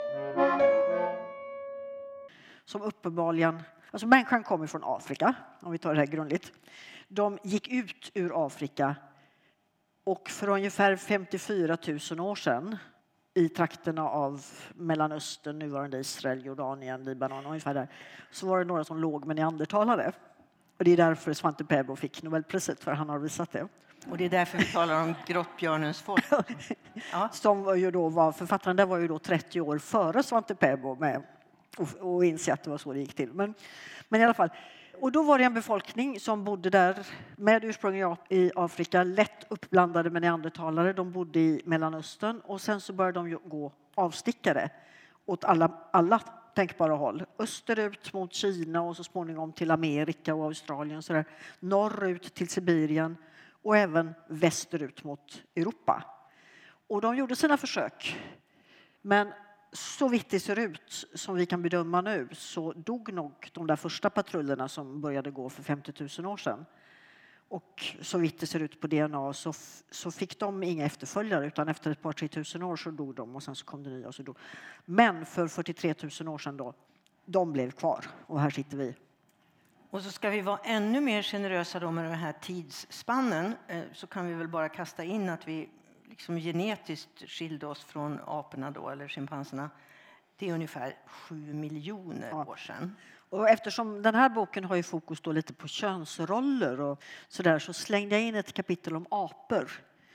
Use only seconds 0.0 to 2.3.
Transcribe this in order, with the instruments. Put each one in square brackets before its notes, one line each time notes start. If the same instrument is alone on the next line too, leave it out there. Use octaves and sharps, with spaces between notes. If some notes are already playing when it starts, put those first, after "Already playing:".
Already playing: [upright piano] D5
[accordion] C#3
F#3 C#4 F4
[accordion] A2 [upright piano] C#5
[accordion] F3 A3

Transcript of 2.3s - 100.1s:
som uppenbarligen Alltså människan kommer från Afrika, om vi tar det här grundligt. De gick ut ur Afrika och för ungefär 54 000 år sedan i trakterna av Mellanöstern, nuvarande Israel, Jordanien, Libanon ungefär där, så var det några som låg med neandertalare. Och det är därför Svante Pääbo fick Nobelpriset, för han har visat det. Och det är därför vi talar om grottbjörnens folk. Ja. Som ju då var, författaren där var ju då 30 år före Svante Pääbo med och, och inse att det var så det gick till. Men, men i alla fall. Och då var det en befolkning som bodde där med ursprung i Afrika, lätt uppblandade med neandertalare. De bodde i Mellanöstern och sen så började de gå avstickare åt alla, alla tänkbara håll. Österut mot Kina och så småningom till Amerika och Australien. Så där. Norrut till Sibirien och även västerut mot Europa. Och de gjorde sina försök. Men så vitt det ser ut som vi kan bedöma nu så dog nog de där första patrullerna som började gå för 50 000 år sedan. Och så vitt det ser ut på DNA så, så fick de inga efterföljare utan efter ett par tre tusen år så dog de och sen så kom det nya och så dog. Men för 43 000 år sedan då, de blev kvar och här sitter vi. Och så ska vi vara ännu mer generösa då med den här tidsspannen eh, så kan vi väl bara kasta in att vi liksom genetiskt skilde oss från aporna då, eller schimpanserna. Det är ungefär sju miljoner ja. år sedan. Och eftersom den här boken har ju fokus då lite på könsroller och så där, så slängde jag in ett kapitel om apor.